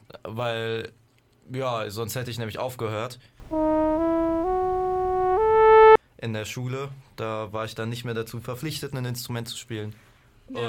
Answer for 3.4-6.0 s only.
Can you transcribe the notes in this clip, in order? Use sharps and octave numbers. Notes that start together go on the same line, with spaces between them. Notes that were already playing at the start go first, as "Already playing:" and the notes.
D#4
E4
F#4
A4